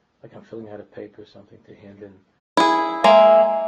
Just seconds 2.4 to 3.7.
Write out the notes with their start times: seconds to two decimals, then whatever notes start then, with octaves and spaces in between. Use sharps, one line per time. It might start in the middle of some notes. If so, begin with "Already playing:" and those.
2.57 E4 G#4
3.04 G#3 A#3 E5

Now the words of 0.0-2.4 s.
like I'm filling out a paper or something to hand in